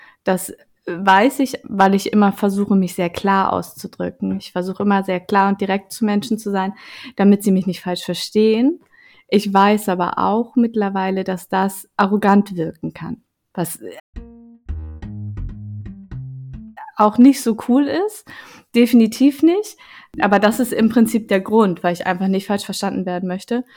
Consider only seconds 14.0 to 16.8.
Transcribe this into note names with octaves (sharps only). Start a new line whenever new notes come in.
A#3
D#2
G#2
F1
G#2
G3
C3
A3